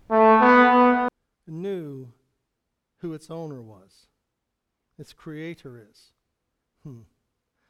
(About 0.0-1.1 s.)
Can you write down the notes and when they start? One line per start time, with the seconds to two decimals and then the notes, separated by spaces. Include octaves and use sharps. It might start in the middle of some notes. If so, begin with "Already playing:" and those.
0.11 A3
0.41 B3
0.71 B3